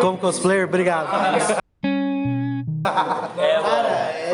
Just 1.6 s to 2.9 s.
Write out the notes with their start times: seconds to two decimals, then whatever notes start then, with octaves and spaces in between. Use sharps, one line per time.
1.83 G3 C#4
2.25 B2
2.67 D#3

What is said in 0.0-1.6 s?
Como cosplayer, obrigado.